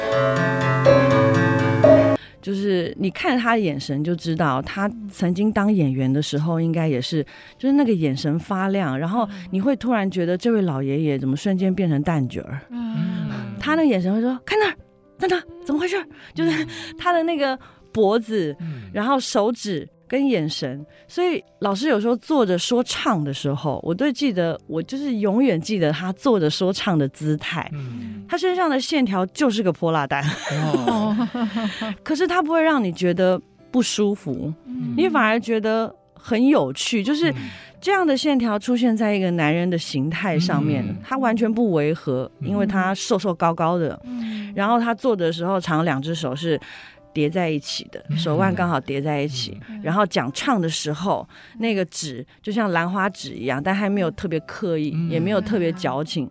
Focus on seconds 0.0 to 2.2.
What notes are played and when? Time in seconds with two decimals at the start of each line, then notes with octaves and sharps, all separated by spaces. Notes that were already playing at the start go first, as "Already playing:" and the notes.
Already playing: A3 C#5
0.12 C3
0.36 F3
0.61 C3
0.85 C4 C#5
1.10 A2
1.34 F3
1.59 A2
1.83 C#4 D#5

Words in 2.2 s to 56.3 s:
就是你看他的眼神就知道，他曾经当演员的时候，应该也是，就是那个眼神发亮。然后你会突然觉得这位老爷爷怎么瞬间变成蛋卷儿？嗯，他那眼神会说：“看那儿，看那，怎么回事？”就是他的那个脖子，然后手指。跟眼神，所以老师有时候坐着说唱的时候，我都记得，我就是永远记得他坐着说唱的姿态。嗯，他身上的线条就是个泼辣蛋，哦、可是他不会让你觉得不舒服，嗯、你反而觉得很有趣。就是这样的线条出现在一个男人的形态上面，嗯、他完全不违和，因为他瘦瘦高高的，嗯、然后他坐的时候，常两只手是。叠在一起的手腕刚好叠在一起，嗯、然后讲唱的时候，嗯、那个纸就像兰花指一样，但还没有特别刻意，嗯、也没有特别矫情。